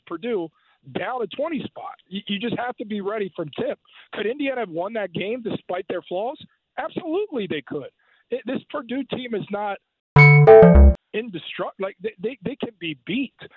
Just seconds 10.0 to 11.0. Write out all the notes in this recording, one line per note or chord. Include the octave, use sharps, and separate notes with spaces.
D3 B5 C#7
A4 E5 G5
F3 D5
C#2